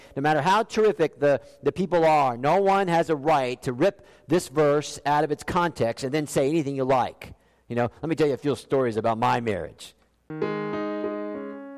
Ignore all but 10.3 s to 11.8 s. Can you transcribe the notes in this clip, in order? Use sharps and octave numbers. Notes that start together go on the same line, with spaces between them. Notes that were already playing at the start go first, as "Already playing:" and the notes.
Already playing: D#3
G#3
D#4
G#3
C#4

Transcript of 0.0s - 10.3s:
No matter how terrific the, the people are, no one has a right to rip this verse out of its context and then say anything you like. You know, let me tell you a few stories about my marriage.